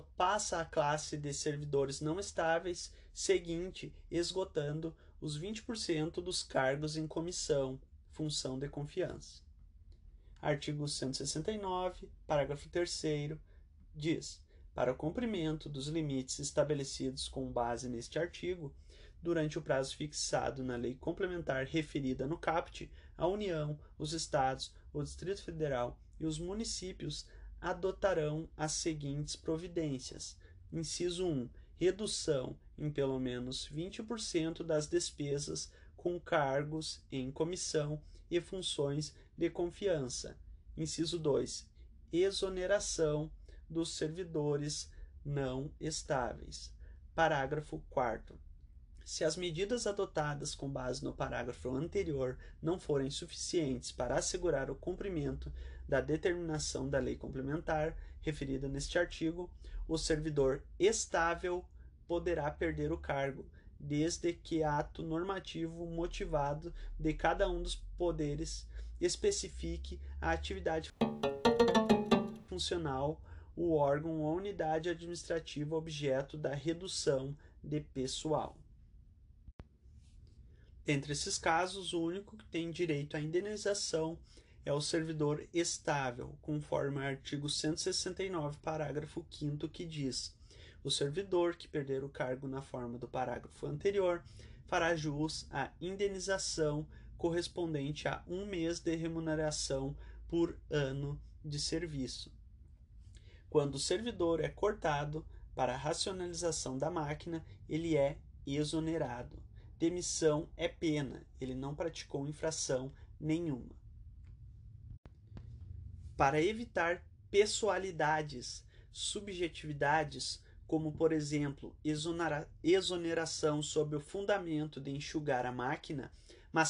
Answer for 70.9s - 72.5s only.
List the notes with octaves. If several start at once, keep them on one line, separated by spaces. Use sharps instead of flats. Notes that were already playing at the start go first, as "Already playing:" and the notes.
D2
C#3
D3 A#3 A#4
A#3 A#4
F3
A3 A4
D2 G#3 G#4
D2 G3 G4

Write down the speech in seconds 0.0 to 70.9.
passa a classe de servidores não estáveis seguinte, esgotando os 20% dos cargos em comissão, função de confiança. Artigo 169, parágrafo 3 diz: para o cumprimento dos limites estabelecidos com base neste artigo, durante o prazo fixado na lei complementar referida no CAPT, a União, os Estados, o Distrito Federal e os municípios adotarão as seguintes providências: inciso 1. Redução em pelo menos 20% das despesas com cargos em comissão e funções de confiança. Inciso 2. Exoneração dos servidores não estáveis. Parágrafo 4. Se as medidas adotadas com base no parágrafo anterior não forem suficientes para assegurar o cumprimento da determinação da lei complementar referida neste artigo, o servidor estável poderá perder o cargo, desde que ato normativo motivado de cada um dos poderes especifique a atividade